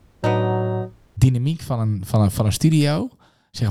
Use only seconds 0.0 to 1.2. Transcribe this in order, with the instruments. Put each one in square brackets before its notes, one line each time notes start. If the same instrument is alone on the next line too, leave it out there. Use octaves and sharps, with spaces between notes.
[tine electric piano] A2 [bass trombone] F#3 [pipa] B3 D4 D#4